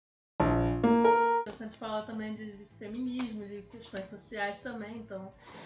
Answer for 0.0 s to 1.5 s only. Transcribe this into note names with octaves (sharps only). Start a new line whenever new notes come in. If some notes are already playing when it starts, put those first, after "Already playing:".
A#1
A#3
A#4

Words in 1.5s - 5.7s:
Eu sempre falo também de, de feminismo, de questões sociais também, então